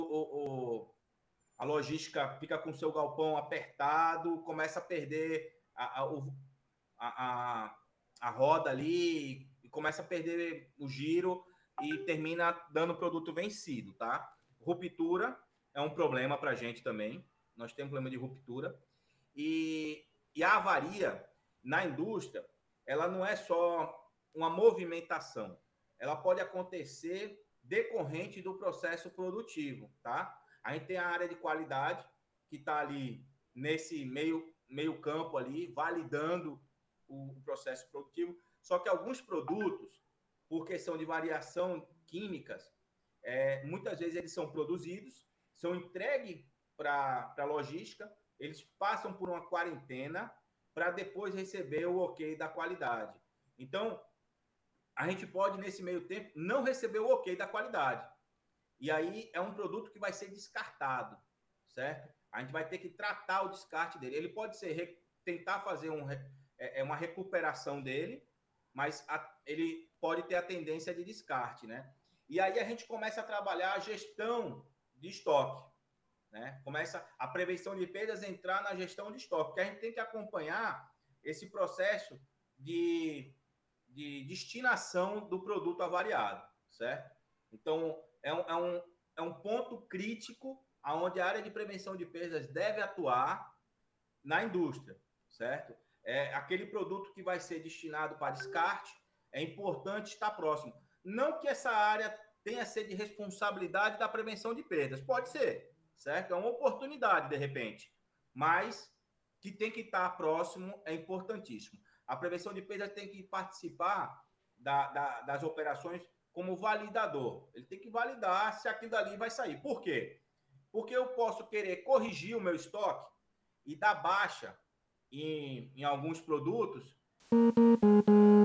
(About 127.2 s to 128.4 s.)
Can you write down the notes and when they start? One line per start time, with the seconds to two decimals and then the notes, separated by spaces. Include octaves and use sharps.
127.32 A#3
127.57 A#3
127.83 G#3
128.08 G#3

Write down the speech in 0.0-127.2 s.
o, o a logística fica com o seu galpão apertado, começa a perder a, a, a, a roda ali começa a perder o giro e termina dando produto vencido, tá? Ruptura é um problema para a gente também. Nós temos problema de ruptura. E, e a avaria na indústria ela não é só uma movimentação, ela pode acontecer decorrente do processo produtivo, tá? A gente tem a área de qualidade que está ali nesse meio, meio campo ali, validando o processo produtivo. Só que alguns produtos, por questão de variação químicas, é, muitas vezes eles são produzidos, são entregues para a logística, eles passam por uma quarentena para depois receber o ok da qualidade. Então, a gente pode, nesse meio tempo, não receber o ok da qualidade. E aí é um produto que vai ser descartado, certo? A gente vai ter que tratar o descarte dele. Ele pode ser tentar fazer um, é, é, uma recuperação dele, mas a, ele pode ter a tendência de descarte, né? E aí a gente começa a trabalhar a gestão de estoque, né? Começa a prevenção de perdas entrar na gestão de estoque, porque a gente tem que acompanhar esse processo de, de destinação do produto avariado, certo? Então, é um, é um, é um ponto crítico aonde a área de prevenção de perdas deve atuar na indústria, certo? É aquele produto que vai ser destinado para descarte, é importante estar próximo. Não que essa área tenha a ser de responsabilidade da prevenção de perdas, pode ser, certo? É uma oportunidade de repente, mas que tem que estar próximo é importantíssimo. A prevenção de perdas tem que participar da, da, das operações como validador. Ele tem que validar se aquilo dali vai sair. Por quê? Porque eu posso querer corrigir o meu estoque e dar baixa em, em alguns produtos